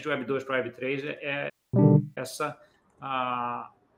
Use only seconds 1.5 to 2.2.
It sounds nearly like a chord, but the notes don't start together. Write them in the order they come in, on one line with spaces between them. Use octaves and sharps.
B2 G3 D4 D#3 D3